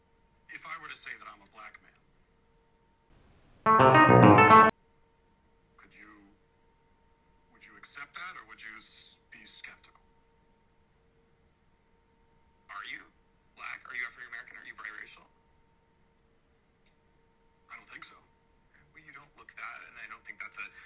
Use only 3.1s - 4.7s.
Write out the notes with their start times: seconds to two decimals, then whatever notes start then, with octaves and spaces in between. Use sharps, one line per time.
3.66 A3
3.79 C3
3.94 D#4
4.09 B1
4.23 G#2
4.38 A4
4.50 A3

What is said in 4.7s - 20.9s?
could you would you accept that, or would you be skeptical? Are you black? Are you African American? Are you biracial? I don't think so. Well, you don't look that, and I don't think that's a.